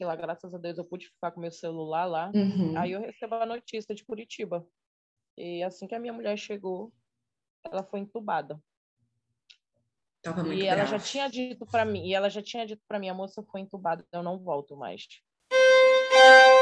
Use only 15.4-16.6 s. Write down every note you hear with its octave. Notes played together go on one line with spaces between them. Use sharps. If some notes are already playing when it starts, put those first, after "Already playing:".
C5
C5 G5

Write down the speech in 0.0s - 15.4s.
lá, graças a Deus, eu pude ficar com meu celular lá, uhum. aí eu recebo a notícia de Curitiba. E assim que a minha mulher chegou, ela foi entubada. Tava muito e ela grave. já tinha dito para mim, e ela já tinha dito para mim, a moça foi entubada, eu não volto mais.